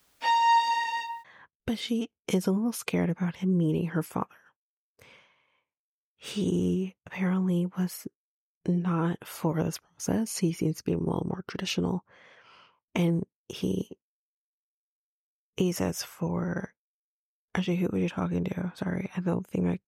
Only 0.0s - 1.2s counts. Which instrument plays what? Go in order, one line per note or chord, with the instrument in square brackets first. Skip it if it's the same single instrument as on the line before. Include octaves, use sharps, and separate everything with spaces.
[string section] A#5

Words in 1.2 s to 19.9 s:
but she is a little scared about him meeting her father. He apparently was not for this process. He seems to be a little more traditional. And he, he says for, actually, who were you talking to? Sorry, I don't think I